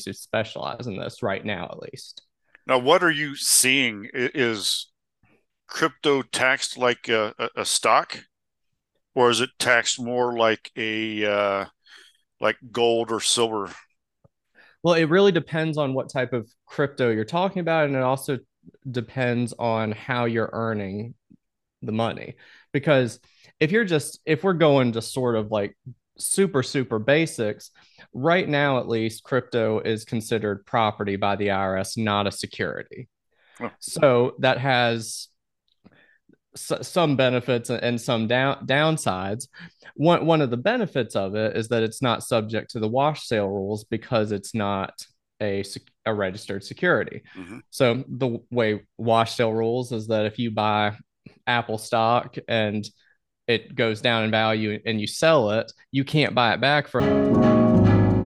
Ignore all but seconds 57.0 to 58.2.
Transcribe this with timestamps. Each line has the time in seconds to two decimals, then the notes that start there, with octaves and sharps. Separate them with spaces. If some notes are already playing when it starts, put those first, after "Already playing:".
Already playing: F#2 C#3 G#3 C#4 G#4
57.30 A#2 F3 G#3 D#4 F#4
57.73 G#1 G#2 F#3 C#4